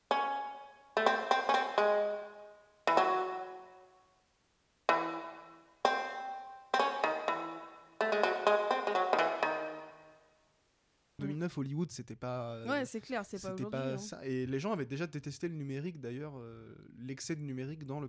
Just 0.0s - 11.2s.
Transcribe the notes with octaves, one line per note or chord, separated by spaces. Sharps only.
C#4
A3
C4
C4
C#4
C4
G#3
E3
F#3
E3
C4
C4
C#4
D#3
E3
A3
G#3
F#3
G#3
C4
G#3
F#3
D#3
E3
D#3